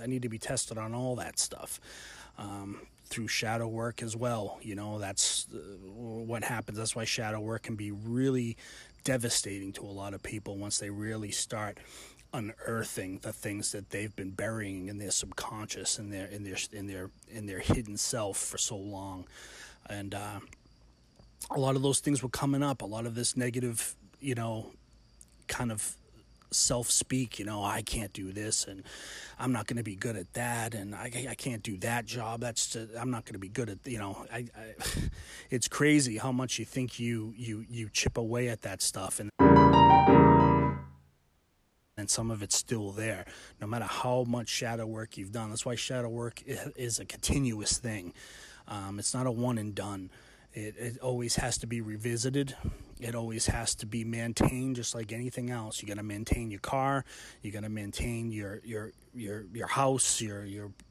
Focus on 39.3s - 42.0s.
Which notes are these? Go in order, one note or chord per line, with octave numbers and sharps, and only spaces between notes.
E2 C#3 G3 A#3 B5
B5
A#5
G5
E2 C#3 G3 A#3 A#5
A#5
B5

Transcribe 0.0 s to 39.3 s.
I need to be tested on all that stuff. Um, through shadow work as well. You know, that's uh, what happens. That's why shadow work can be really devastating to a lot of people once they really start unearthing the things that they've been burying in their subconscious in their in their in their in their hidden self for so long and uh, a lot of those things were coming up a lot of this negative you know kind of self speak, you know, I can't do this and I'm not going to be good at that and I, I can't do that job. That's to, I'm not going to be good at, you know, I, I, it's crazy how much you think you, you, you chip away at that stuff and